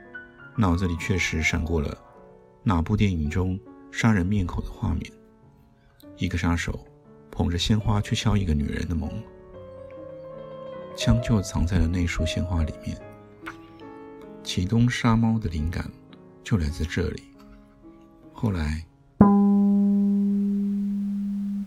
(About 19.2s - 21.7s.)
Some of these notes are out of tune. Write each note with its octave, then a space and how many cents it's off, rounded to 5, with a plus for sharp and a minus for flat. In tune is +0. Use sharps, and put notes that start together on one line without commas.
G3 +45